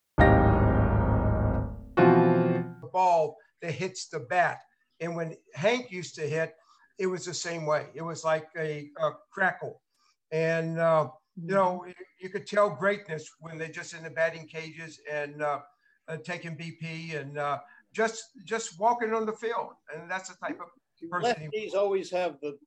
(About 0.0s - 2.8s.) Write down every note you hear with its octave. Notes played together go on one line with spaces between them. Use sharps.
D1 G#1 D#4 G4 F5 A#6
B2 E3 F3 C4 F4 F#4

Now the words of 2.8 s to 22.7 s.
ball that hits the bat. And when Hank used to hit, it was the same way. It was like a, a crackle. And, uh, you know, mm-hmm. you, could tell greatness when they're just in the batting cages and uh, uh, taking BP and uh, just just walking on the field. And that's the type of person. Lefties always have the